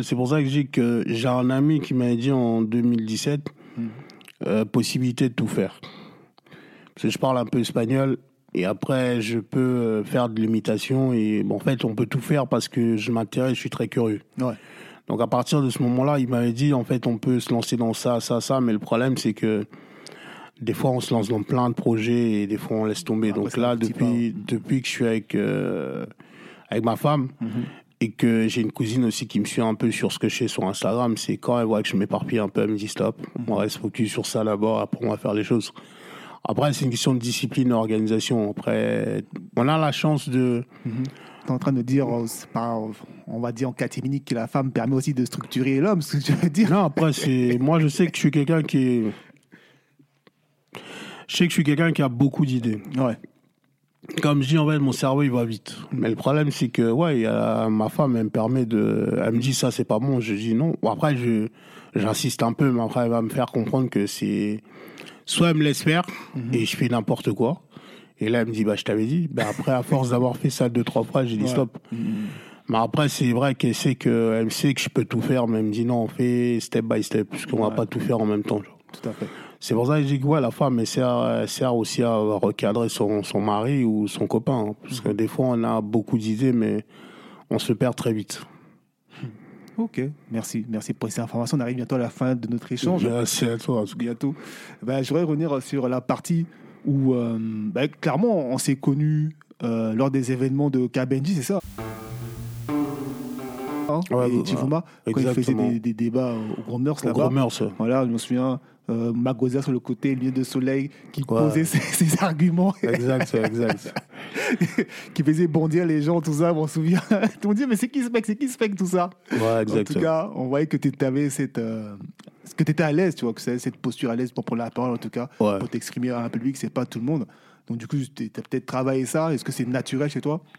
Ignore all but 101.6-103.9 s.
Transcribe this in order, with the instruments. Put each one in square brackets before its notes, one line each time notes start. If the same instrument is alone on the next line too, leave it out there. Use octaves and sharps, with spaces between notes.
[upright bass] G2
A2
B2
A#2
A#2
D3
C#3
C3
B2
C3
B2
C3
D3